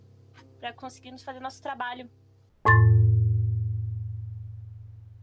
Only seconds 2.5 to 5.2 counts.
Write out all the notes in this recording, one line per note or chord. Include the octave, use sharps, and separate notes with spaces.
F2 A2 C6 A6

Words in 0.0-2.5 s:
para conseguirmos fazer nosso trabalho